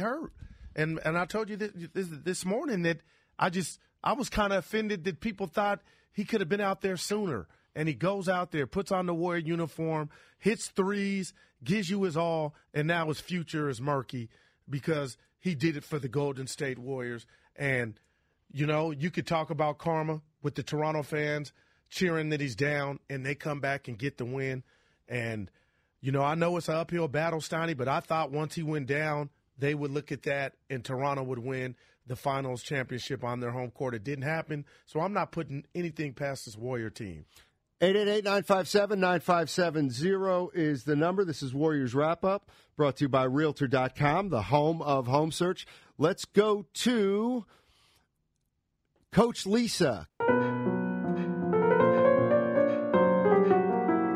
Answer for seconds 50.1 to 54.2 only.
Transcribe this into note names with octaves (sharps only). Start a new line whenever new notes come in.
A#4
B2 B4
F#3
F3
F3
A4
A#4
B4
A#2 C5
C5
C#5
A#2
D5
D4 C#5
F#3 C5
G#4
G3 G4
F#4
A#3
E4